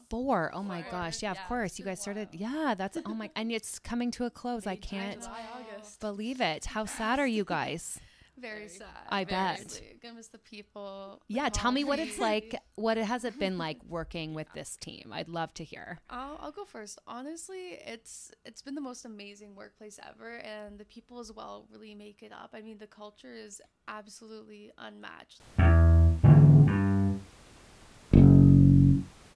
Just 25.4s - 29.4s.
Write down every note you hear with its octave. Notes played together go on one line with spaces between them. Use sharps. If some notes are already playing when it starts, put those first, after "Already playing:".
E2
G#2 D3 E3 A#3
G2
F#1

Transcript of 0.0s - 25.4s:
4. Oh my gosh. Yeah, of course. You guys started. Yeah, that's oh my and it's coming to a close. I can't July, believe it. How sad are you guys? Very, Very. sad. I very bet. sad. Gonna miss the people. the Yeah, tell me what it's like. What it has it been like working with this team? I'd love to hear. I'll, I'll go first. Honestly, it's it's been the most amazing workplace ever, and the people as well really make it up. I mean, the culture is absolutely unmatched.